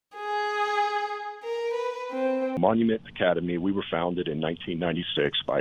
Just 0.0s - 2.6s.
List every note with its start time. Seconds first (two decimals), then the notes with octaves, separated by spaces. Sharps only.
0.16 G#4
1.44 A#4
1.74 B4
2.11 C4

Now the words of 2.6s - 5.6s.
Monument Academy, we were founded in 1996 by